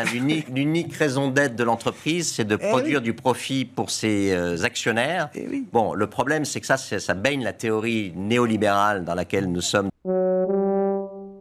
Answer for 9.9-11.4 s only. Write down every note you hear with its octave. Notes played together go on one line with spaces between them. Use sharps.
F#3
G3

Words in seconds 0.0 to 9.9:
Hein, L'unique raison d'être de l'entreprise, c'est de eh produire du profit pour ses actionnaires. Eh oui. Bon, le problème, c'est que ça, ça baigne la théorie néolibérale dans laquelle nous sommes